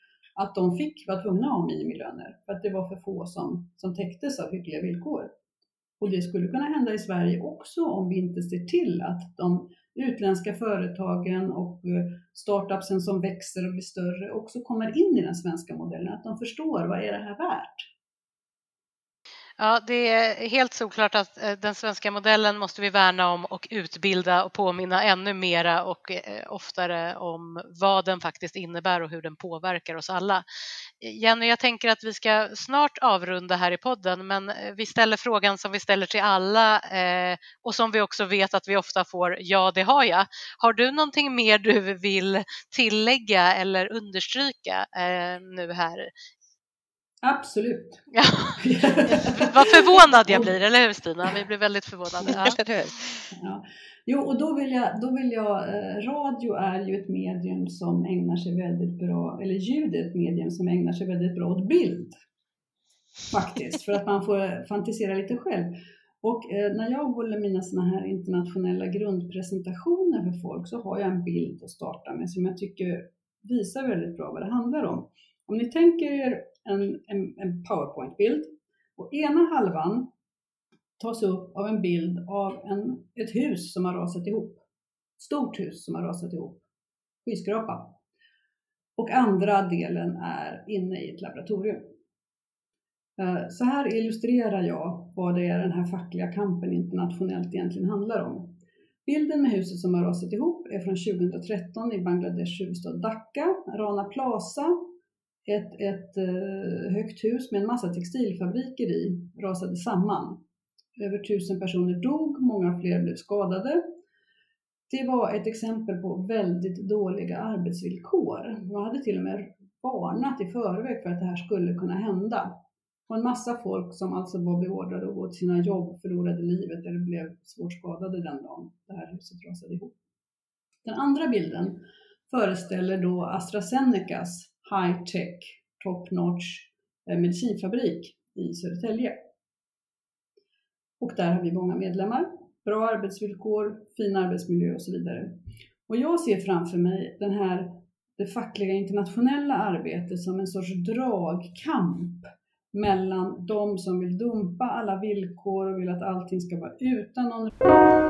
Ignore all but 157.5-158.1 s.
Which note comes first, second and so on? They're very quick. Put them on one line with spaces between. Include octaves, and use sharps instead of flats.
C5 F#4 D#4